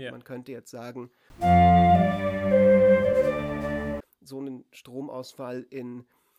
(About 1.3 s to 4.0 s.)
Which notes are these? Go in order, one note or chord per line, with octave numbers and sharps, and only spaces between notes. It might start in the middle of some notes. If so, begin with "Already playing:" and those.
F2 F3 F5
G2 G3 D5
C5
D2 D3 D5
C5
D5
D5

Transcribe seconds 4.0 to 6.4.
so ein Stromausfall in